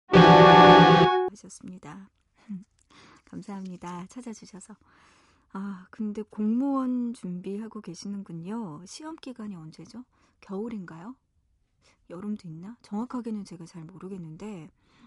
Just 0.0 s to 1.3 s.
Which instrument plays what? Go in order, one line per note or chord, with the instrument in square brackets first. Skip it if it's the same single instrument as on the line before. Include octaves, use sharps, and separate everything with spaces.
[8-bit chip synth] E3 F3 G4 [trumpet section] D4 [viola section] F#4 [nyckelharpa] G#5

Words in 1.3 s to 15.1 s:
하셨습니다. 감사합니다. 찾아주셔서. 아, 근데 공무원 준비하고 계시는군요. 시험 기간이 언제죠? 겨울인가요? 여름도 있나? 정확하게는 제가 잘 모르겠는데,